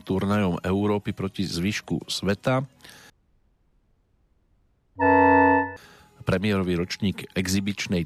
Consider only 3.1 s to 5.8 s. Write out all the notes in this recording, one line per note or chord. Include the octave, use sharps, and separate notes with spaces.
F#2 B4 A5 A#5